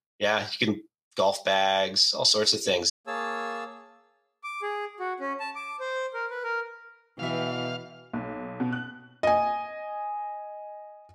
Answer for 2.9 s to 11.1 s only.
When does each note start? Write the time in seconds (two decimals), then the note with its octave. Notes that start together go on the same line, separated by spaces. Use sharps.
3.07 A#3 G#4 C#5 A5 E6
4.44 D6
4.62 G#4
5.00 F#4
5.20 C#4
5.40 A5
5.56 D6
5.80 C5
6.14 A#4
6.31 B4
6.43 A#4
7.19 E2 B2 E3 E5 F5
8.13 B1
8.60 B2
8.73 F#6
9.23 D#5 G#5